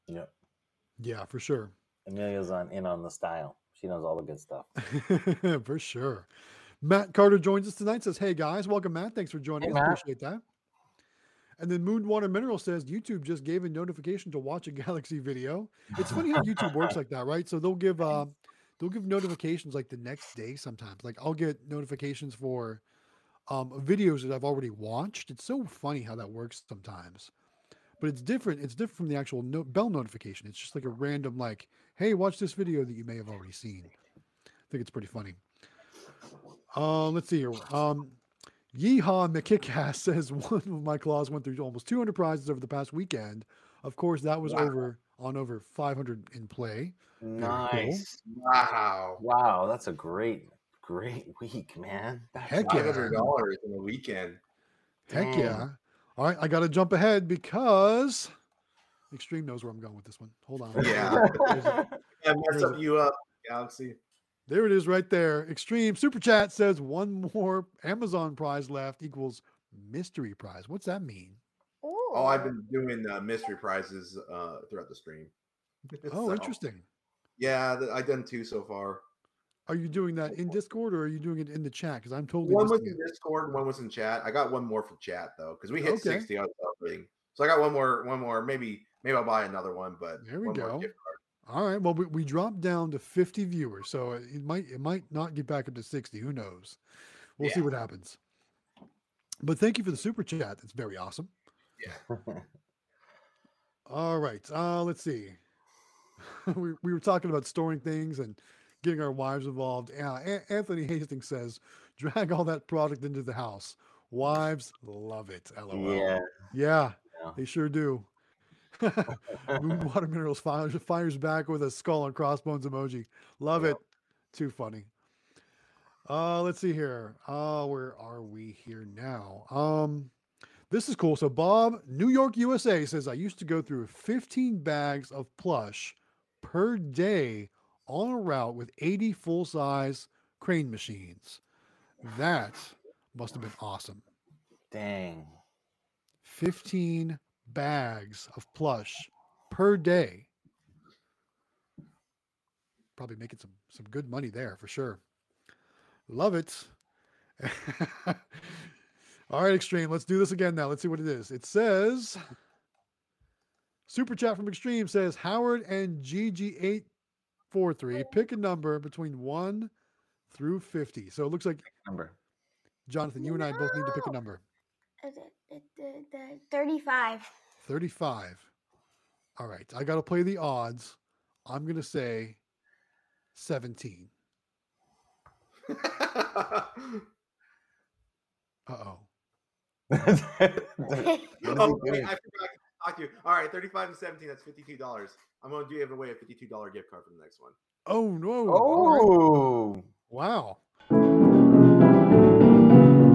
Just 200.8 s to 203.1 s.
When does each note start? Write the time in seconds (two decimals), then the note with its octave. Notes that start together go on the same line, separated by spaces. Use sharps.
200.90 E3 A3 C#4 E4
201.20 B2 G3 A#3 C#4
201.50 C3 F3 G#3
201.80 E3 G3 C4 E4
202.10 A2 F#3 A3 D4
202.40 E3 G3 A#3
202.70 C#3 F#3 B3
202.99 A#2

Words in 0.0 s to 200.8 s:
Yep. Yeah, for sure. Amelia's on in on the style. She knows all the good stuff. for sure. Matt Carter joins us tonight. Says, "Hey guys, welcome, Matt. Thanks for joining Hey, us. Matt. Appreciate that." And then Moonwater Mineral says YouTube just gave a notification to watch a Galaxy video. It's funny how YouTube works like that, right? So they'll give uh, they'll give notifications like the next day sometimes. Like I'll get notifications for um, videos that I've already watched. It's so funny how that works sometimes. But it's different. It's different from the actual no- bell notification. It's just like a random, like, hey, watch this video that you may have already seen. I think it's pretty funny. Um, let's see here. Um, Yeehaw McKickass says one of my claws went through almost 200 prizes over the past weekend. Of course, that was Wow. over on over 500 in play. Nice. Wow. Wow, that's a great, great week, man. That's Heck Five yeah. hundred dollars in a weekend. Heck Dang. yeah. All right, I got to jump ahead because Extreme knows where I'm going with this one. Hold on. Yeah. There's a- I mess up you up, Galaxy. There it is right there. Extreme Super Chat says one more Amazon prize left equals mystery prize. What's that mean? Ooh. Oh, I've been doing uh, mystery prizes uh, throughout the stream. Oh, So, interesting. Yeah, th- I've done two so far. Are you doing that in Discord or are you doing it in the chat? Because I'm totally One was in it. Discord, one was in chat. I got one more for chat though, because we hit Okay. sixty on something. So I got one more, one more. Maybe, maybe I'll buy another one. But There we one more go. All right. Well, we, we dropped down to 50 viewers, so it might it might not get back up to 60. Who knows? We'll see what happens. But thank you for the super chat. That's very awesome. Yeah. All right. Uh, let's see. we, we were talking about storing things and getting our wives involved. Uh, Anthony Hastings says, drag all that product into the house. Wives love it. LOL. yeah. Yeah, Yeah. they sure do. Water Minerals fires, fires back with a skull and crossbones emoji. Love Yep. it. Too funny. Uh, let's see here. Uh, where are we here now? Um, this is cool. So Bob, New York, USA says I used to go through 15 bags of plush per day on a route with 80 full size crane machines. That must have been awesome. Dang. 15 bags of plush per day. Probably making some some good money there for sure. Love it. All right, Extreme. Let's do this again now. Let's see what it is. It says Super chat from Extreme says Howard and GG843 pick a number between 1 through 50. So it looks like Number. Jonathan, you and I both need to pick a number. Uh, the- the- the- the 35. 35. All right. I got to play the odds. I'm going to say 17. Uh oh. oh, wait, I forgot to talk to you. All right, thirty-five and seventeen. That's fifty-two dollars. I'm going to give away a fifty-two dollar gift card for the next one. Oh, no. All right. oh. Wow.